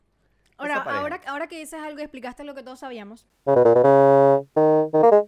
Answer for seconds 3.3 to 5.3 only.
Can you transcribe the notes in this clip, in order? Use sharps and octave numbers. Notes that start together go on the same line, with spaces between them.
C#3
B2
A#2
B2
C#3
D#3
D#3
A#3
G#3